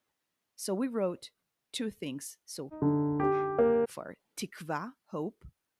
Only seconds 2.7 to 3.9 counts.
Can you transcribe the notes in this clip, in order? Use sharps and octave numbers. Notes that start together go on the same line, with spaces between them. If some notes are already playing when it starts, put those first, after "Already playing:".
Already playing: D#4
D3
G4
A#3